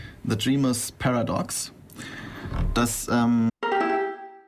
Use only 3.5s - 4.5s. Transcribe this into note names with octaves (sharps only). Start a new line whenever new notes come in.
A#4
G4
E4
G4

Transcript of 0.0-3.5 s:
The Dreamer's Paradox. Das